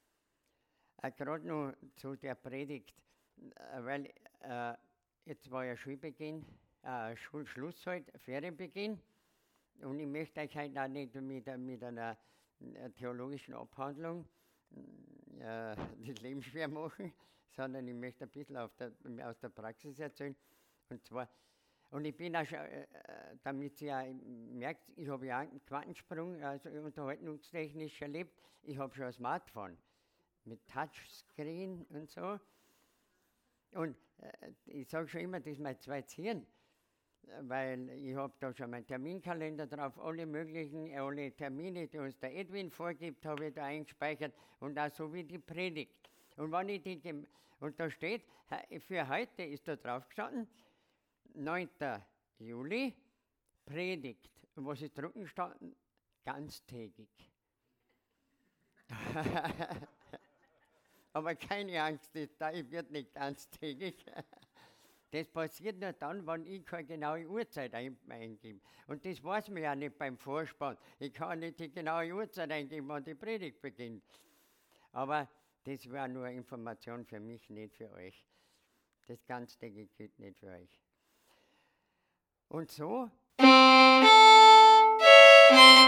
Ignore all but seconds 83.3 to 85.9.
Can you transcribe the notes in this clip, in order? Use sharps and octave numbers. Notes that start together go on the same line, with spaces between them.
C4
A4
C#5 E5
C4 C6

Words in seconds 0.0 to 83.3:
Äh, Gerade noch zu der Predigt, äh, weil äh, jetzt war ja Schulbeginn, äh, Schulschluss halt, Ferienbeginn. Und ich möchte euch heute auch nicht mit, mit einer theologischen Abhandlung äh, das Leben schwer machen, sondern ich möchte ein bisschen der, aus der Praxis erzählen. Und zwar, und ich bin auch schon, äh, damit ihr merkt, ich habe ja einen Quantensprung, also unterhaltungstechnisch erlebt. Ich habe schon ein Smartphone mit Touchscreen und so. Und äh, ich sage schon immer, das ist mein zweites Hirn weil ich habe da schon meinen Terminkalender drauf, alle möglichen, alle Termine, die uns der Edwin vorgibt, habe ich da eingespeichert und auch so wie die Predigt. Und wenn ich die, und da steht, für heute ist da drauf gestanden, 9. Juli, Predigt. Und was ist drunten? Ganztägig. Aber keine Angst, das wird nicht ganztägig. Das passiert nur dann, wenn ich keine genaue Uhrzeit eingebe. Und das weiß man ja nicht beim Vorspann. Ich kann nicht die genaue Uhrzeit eingeben, wann die Predigt beginnt. Aber das war nur Information für mich, nicht für euch. Das ganztägig gilt nicht für euch. Und so